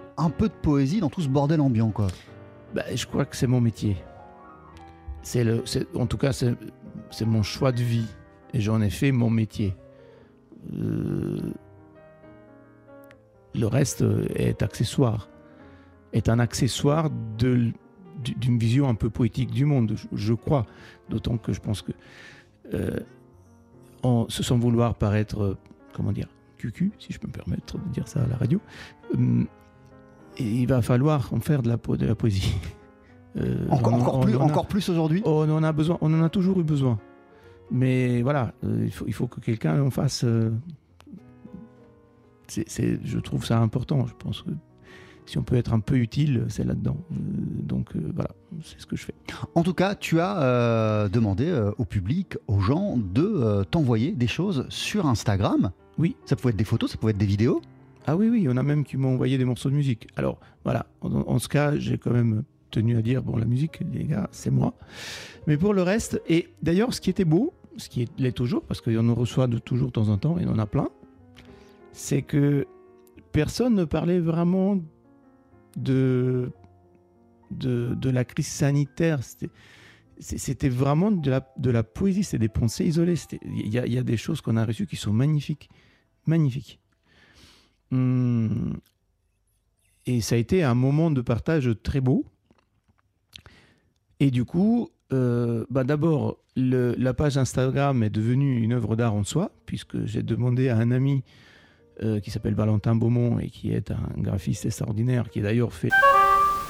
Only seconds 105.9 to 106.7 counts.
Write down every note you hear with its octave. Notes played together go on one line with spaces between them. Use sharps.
G5
C#5
G4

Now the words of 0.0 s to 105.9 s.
un peu de poésie dans tout ce bordel ambiant. Quoi. Ben, je crois que c'est mon métier. C'est le, en tout cas, c'est, mon choix de vie. Et j'en ai fait mon métier. Euh, le reste euh, est accessoire. Est un accessoire de, d'une vision un peu poétique du monde, je, crois. D'autant que je pense que, euh, en, sans vouloir paraître, euh, comment dire, cucu, si je peux me permettre de dire ça à la radio, hum, il va falloir en faire de la, de la poésie. Euh, Encore, on- encore on plus, en a- encore plus aujourd'hui? On en a besoin, on en a toujours eu besoin. Mais voilà, euh, il, faut, il faut que quelqu'un en fasse. euh, c'est, je trouve ça important. Je pense que si on peut être un peu utile, c'est là-dedans. Donc voilà, c'est ce que je fais. En tout cas, tu as demandé au public, aux gens, de t'envoyer des choses sur Instagram. Oui. Ça pouvait être des photos, ça pouvait être des vidéos. Ah oui, oui, en a même qui m'ont envoyé des morceaux de musique. Alors voilà, en, en ce cas, j'ai quand même tenu à dire bon, la musique, les gars, c'est moi. Mais pour le reste, et d'ailleurs, ce qui était beau, ce qui est- l'est toujours, parce qu'on en reçoit de toujours de temps en temps, et on en a plein, c'est que personne ne parlait vraiment de, de, de la crise sanitaire. C'était- vraiment de la, de la poésie, c'est des pensées isolées. Il y y a des choses qu'on a reçues qui sont magnifiques. Magnifiques. Hum, et ça a été un moment de partage très beau. Et du coup, euh, bah d'abord, la page Instagram est devenue une œuvre d'art en soi, puisque j'ai demandé à un ami euh, qui s'appelle Valentin Beaumont et qui est un graphiste extraordinaire, qui a d'ailleurs fait